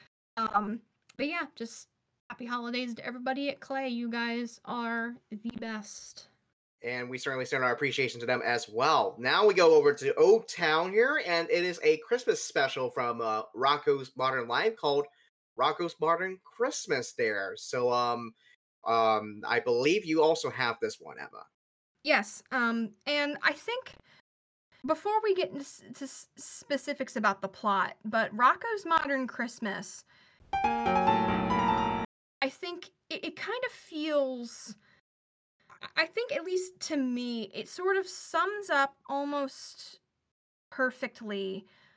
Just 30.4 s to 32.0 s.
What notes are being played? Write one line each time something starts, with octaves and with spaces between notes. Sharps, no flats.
G5
A#3 G#5
F#3 G5
G#5
A2 A5
B1
A#3 B5
A#5
F#3 A5
A#5